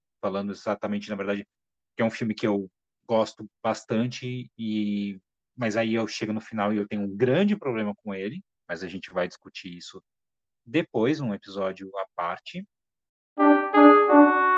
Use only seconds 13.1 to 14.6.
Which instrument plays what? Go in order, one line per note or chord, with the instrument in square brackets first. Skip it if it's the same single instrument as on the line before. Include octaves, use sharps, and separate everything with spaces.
[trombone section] D4 [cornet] G4
[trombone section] D4 [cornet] G#4
[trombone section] D4 [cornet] F#4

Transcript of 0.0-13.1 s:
falando exatamente, na verdade, que é um filme que eu gosto bastante, e mas aí eu chego no final e eu tenho um grande problema com ele, mas a gente vai discutir isso depois, um episódio à parte.